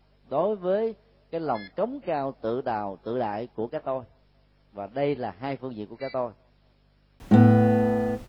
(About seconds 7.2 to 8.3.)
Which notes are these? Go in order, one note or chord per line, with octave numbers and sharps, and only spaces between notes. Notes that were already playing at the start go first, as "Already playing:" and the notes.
A2 B3